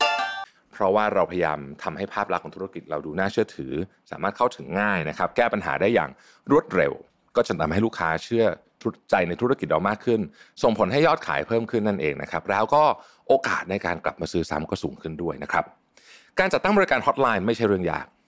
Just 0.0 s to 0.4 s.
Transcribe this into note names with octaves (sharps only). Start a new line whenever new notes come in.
D5 F5 A5
D5 G5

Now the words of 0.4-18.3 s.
เพราะว่าเราพยายามทำให้ภาพลักษณ์ของธุรกิจเราดูน่าเชื่อถือสามารถเข้าถึงง่ายนะครับ แก้ปัญหาได้อย่างรวดเร็วก็จะทำให้ลูกค้าเชื่อใจในธุรกิจเรามากขึ้นส่งผลให้ยอดขายเพิ่มขึ้นนั่นเองนะครับ แล้วก็โอกาสในการกลับมาซื้อซ้ำก็สูงขึ้นด้วยนะครับการจัดตั้งบริการฮอตไลน์ไม่ใช่เรื่องยาก